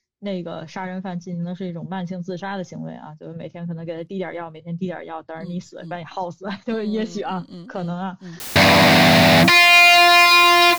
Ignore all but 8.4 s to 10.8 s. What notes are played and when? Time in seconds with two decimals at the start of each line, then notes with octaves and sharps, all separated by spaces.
8.56 E2 G2
9.48 F4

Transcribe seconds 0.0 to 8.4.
那个杀人犯进行的是一种慢性自杀的行为啊，就是每天可能给他滴点药，每天滴点药，等着你死，把你耗死， 就是也许啊，可能啊，